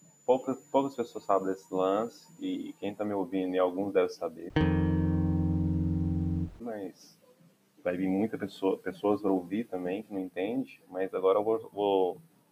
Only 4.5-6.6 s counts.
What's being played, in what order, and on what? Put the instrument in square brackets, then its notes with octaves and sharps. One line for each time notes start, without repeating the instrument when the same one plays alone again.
[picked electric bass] F2 D#3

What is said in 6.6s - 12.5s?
mas vai vir muitas pessoa, pessoas para ouvir também que não entende, mas agora eu vou, vou,